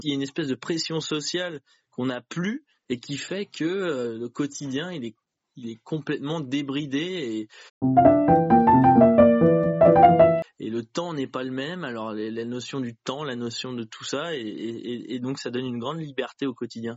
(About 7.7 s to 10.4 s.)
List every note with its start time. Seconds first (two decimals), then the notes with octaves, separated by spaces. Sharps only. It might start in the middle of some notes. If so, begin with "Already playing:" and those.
7.82 C3
7.97 F5
8.05 D4 E5
8.28 E3 G5
8.50 A#3 G5
8.67 A5
8.73 C3
8.84 G5
8.95 A#3
9.01 E5
9.18 A#3 D5
9.41 E3
9.63 E3
9.81 E5
9.85 E3 D5
9.96 G5
10.03 F5
10.09 E3
10.19 E5